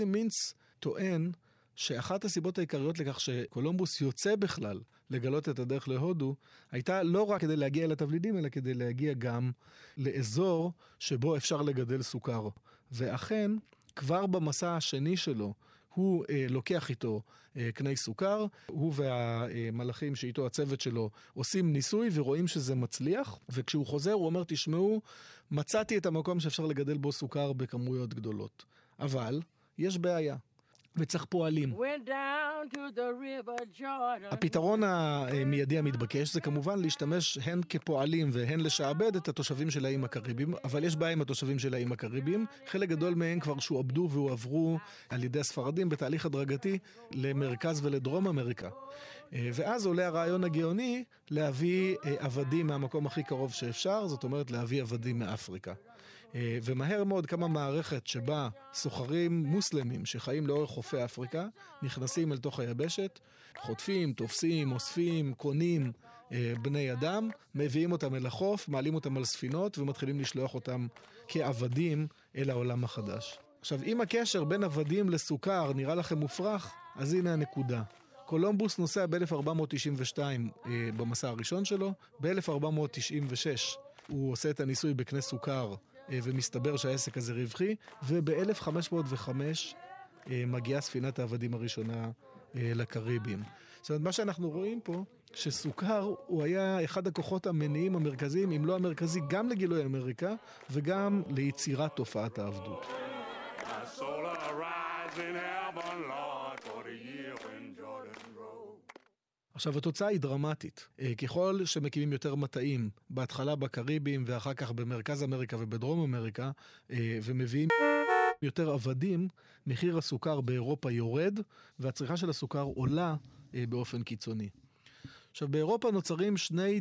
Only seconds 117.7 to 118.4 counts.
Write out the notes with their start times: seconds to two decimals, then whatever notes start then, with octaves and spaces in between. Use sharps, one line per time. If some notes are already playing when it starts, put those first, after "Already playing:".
Already playing: A#4
117.80 D4
118.08 F#4 A4